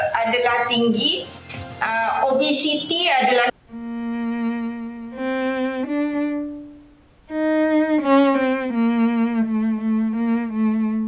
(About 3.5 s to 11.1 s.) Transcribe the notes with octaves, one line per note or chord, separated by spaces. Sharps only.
A#3
C4
D4
D#4
C#4
C4
A#3
A3
A3
A#3
A3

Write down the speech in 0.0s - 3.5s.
adalah tinggi. Uh, obesity adalah